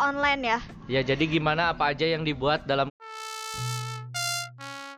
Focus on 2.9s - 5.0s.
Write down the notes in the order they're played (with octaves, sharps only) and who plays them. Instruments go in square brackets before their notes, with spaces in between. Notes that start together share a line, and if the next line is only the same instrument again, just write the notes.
[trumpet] A4
[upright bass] B2 C4
[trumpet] F5
C#4